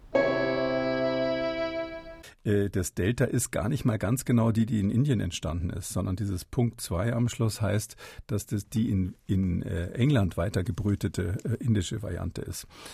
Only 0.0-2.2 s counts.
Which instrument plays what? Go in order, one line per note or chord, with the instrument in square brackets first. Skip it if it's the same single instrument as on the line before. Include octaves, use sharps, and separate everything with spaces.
[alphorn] C3 [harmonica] E4 [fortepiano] C#5